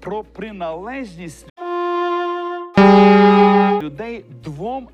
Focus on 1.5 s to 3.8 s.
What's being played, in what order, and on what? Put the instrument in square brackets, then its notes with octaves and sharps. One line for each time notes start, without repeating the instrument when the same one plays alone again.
[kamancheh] F4
[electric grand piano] G3 [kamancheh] G#4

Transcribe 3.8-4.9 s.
людей двом